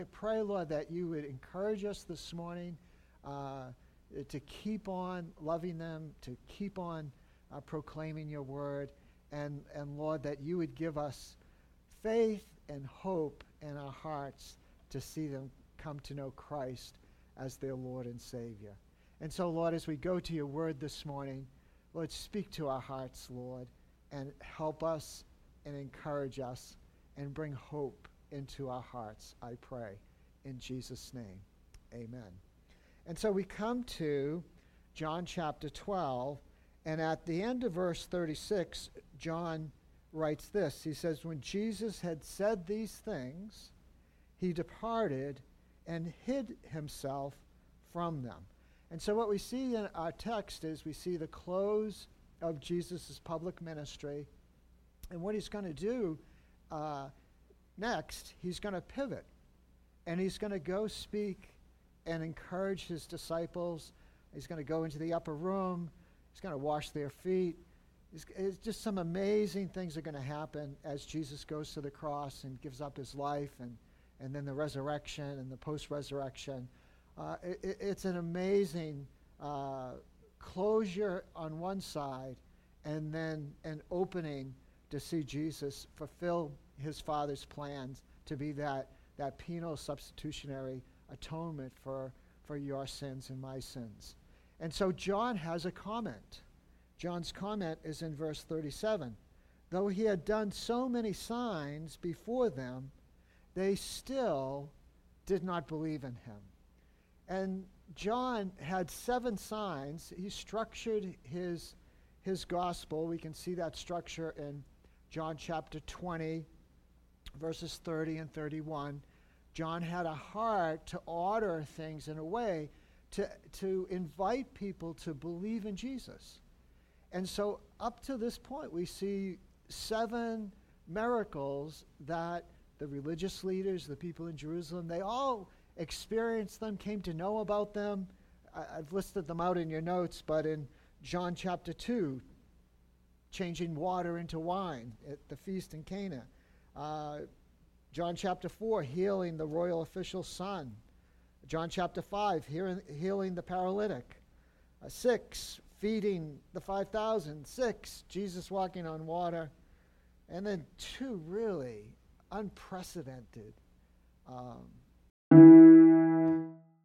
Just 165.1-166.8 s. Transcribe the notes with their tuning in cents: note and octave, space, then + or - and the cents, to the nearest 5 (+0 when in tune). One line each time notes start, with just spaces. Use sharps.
E3 -25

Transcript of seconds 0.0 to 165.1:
pray, Lord, that you would encourage us this morning to keep on loving them, to keep on uh, proclaiming your word. And, and Lord, that you would give us faith and hope in our hearts to see them come to know Christ as their Lord and Savior. And so, Lord, as we go to your word this morning, Lord, speak to our hearts, Lord, and help us and encourage us and bring hope into our hearts, I pray. In Jesus' name, amen. And so we come to John chapter 12, and at the end of verse 36, John writes this. He says, When Jesus had said these things, he departed and hid himself from them. And so, what we see in our text is we see the close of Jesus' public ministry. And what he's going to do uh, next, he's going to pivot. And he's going to go speak and encourage his disciples. He's going to go into the upper room. He's going to wash their feet. It's, it's just some amazing things are going to happen as Jesus goes to the cross and gives up his life, and, and then the resurrection and the post resurrection. Uh, it, it's an amazing uh, closure on one side, and then an opening to see Jesus fulfill his Father's plans to be that, that penal substitutionary atonement for, for your sins and my sins. And so John has a comment. John's comment is in verse 37. Though he had done so many signs before them, they still did not believe in him. And John had seven signs. He structured his, his gospel. We can see that structure in John chapter 20, verses 30 and 31. John had a heart to order things in a way to, to invite people to believe in Jesus. And so, up to this point, we see seven miracles that the religious leaders, the people in Jerusalem, they all experienced them, came to know about them. I've listed them out in your notes, but in John chapter 2, changing water into wine at the feast in Cana. Uh, John chapter 4, healing the royal official's son. John chapter 5, healing the paralytic. Uh, 6, feeding the 5,000. 6, Jesus walking on water. And then two really unprecedented um,